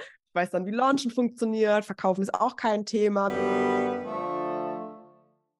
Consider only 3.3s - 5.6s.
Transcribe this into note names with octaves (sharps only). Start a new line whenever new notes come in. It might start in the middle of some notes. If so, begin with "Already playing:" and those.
Already playing: F#2 D3 G3 B3
D3 F3 A3